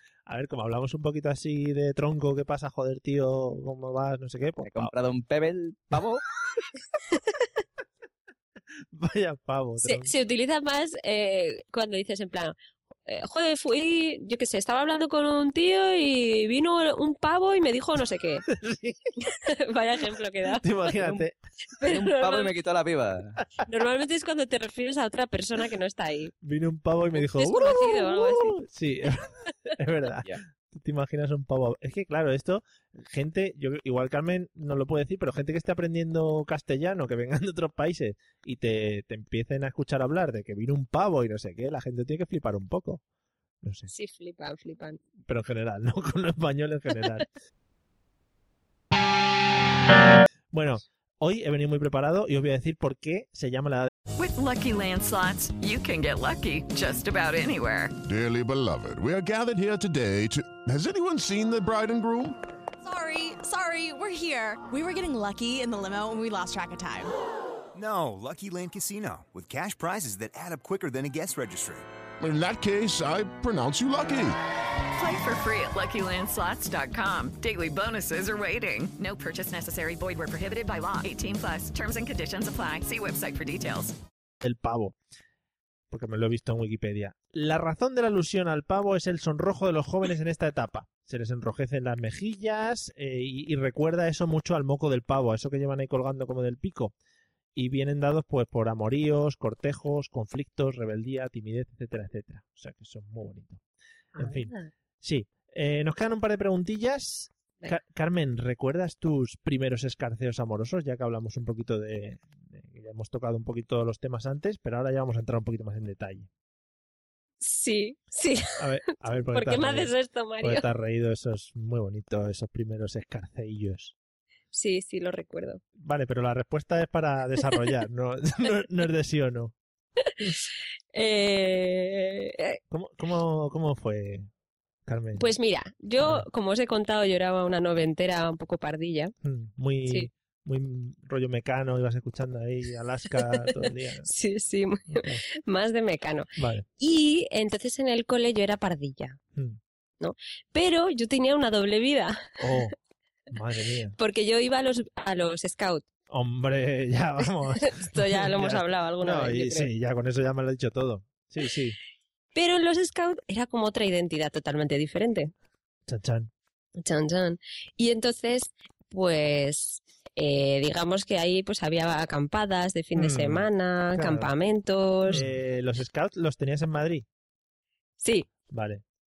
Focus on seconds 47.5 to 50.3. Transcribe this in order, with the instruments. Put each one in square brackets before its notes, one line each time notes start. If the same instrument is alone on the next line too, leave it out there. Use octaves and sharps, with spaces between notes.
[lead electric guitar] C3 G#5 [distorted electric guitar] G3
[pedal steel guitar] F#3 A#3 [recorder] D5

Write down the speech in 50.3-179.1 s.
bueno, hoy he venido muy preparado y os voy a decir por qué se llama la With Lucky Land slots, you can get lucky just about anywhere. Dearly beloved, we are gathered here today to. Has anyone seen the bride and groom? Sorry, sorry, we're here. We were getting lucky in the limo and we lost track of time. No, Lucky Land Casino, with cash prizes that add up quicker than a guest registry. In that case, I pronounce you lucky. Play for free at LuckyLandSlots.com. Daily bonuses are waiting. No purchase necessary. Void where prohibited by law. 18 plus. Terms and conditions apply. See website for details. el pavo. Porque me lo he visto en Wikipedia. La razón de la alusión al pavo es el sonrojo de los jóvenes en esta etapa. Se les enrojecen las mejillas eh, y, y recuerda eso mucho al moco del pavo, a eso que llevan ahí colgando como del pico. Y vienen dados pues por amoríos, cortejos, conflictos, rebeldía, timidez, etcétera, etcétera. O sea que eso es muy bonito. En fin, sí. Eh, nos quedan un par de preguntillas. Ca- Carmen, ¿recuerdas tus primeros escarceos amorosos? Ya que hablamos un poquito de, de- Ya hemos tocado un poquito los temas antes, pero ahora ya vamos a entrar un poquito más en detalle. Sí, sí. A ver, a ver, ¿Por qué me haces esto, Porque Mario? te has reído, eso es muy bonito, esos primeros escarceillos. Sí, sí, lo recuerdo. Vale, pero la respuesta es para desarrollar, no, no, no es de sí o no. Eh, eh, ¿Cómo, cómo, cómo fue, Carmen? pues mira, yo, como os he contado, yo era una noventera un poco pardilla. Mm, Muy, Sí. Muy rollo mecano, ibas escuchando ahí Alaska todo el día. ¿no? Sí, sí, muy- más de mecano. Vale. Y entonces en el cole yo era pardilla, Mm. ¿no? Pero yo tenía una doble vida, Oh, madre mía. porque yo iba a los, a los scouts. Hombre, ya vamos. Esto ya lo hemos Ya. hablado alguna No, vez. y sí, ya con eso ya me lo he dicho todo. Sí, sí. Pero en los scouts era como otra identidad totalmente diferente. Chan, chan. Chan, chan. Y entonces, pues, eh, digamos que ahí pues había acampadas de fin de Mm, semana, claro. campamentos. Eh, ¿Los scouts los tenías en Madrid? Sí. Vale.